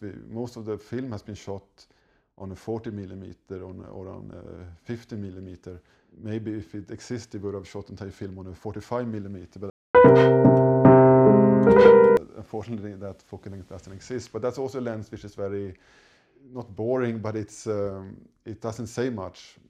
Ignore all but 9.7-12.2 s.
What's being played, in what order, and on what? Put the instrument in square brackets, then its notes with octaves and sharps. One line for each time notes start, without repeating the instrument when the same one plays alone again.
[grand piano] B4
C3 A#4
C3
C3
G#3
G3 A#4
B4
A#4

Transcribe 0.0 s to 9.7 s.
We, most of the film has been shot on a 40 millimeter on, or on a 50 millimeter. Maybe if it existed, we would have shot entire film on a 45 millimeter, but